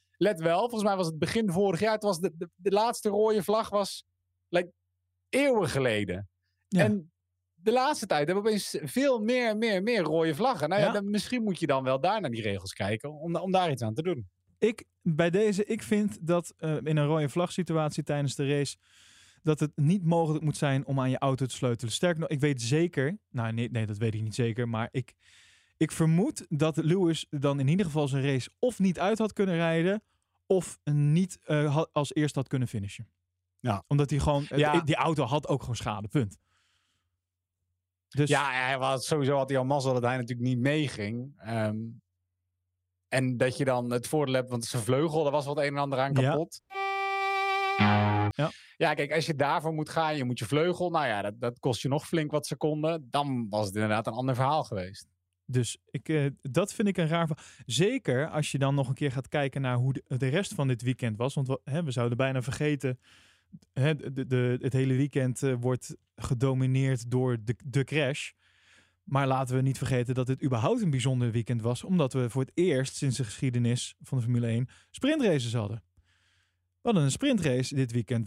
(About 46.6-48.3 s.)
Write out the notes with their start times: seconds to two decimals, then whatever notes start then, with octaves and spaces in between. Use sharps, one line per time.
46.72 G4
47.80 G#2